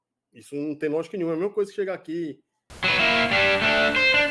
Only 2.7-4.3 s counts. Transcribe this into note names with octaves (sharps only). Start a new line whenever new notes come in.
F#3 B4
A#3 E4
G3 D4
A3 D4
C5
D4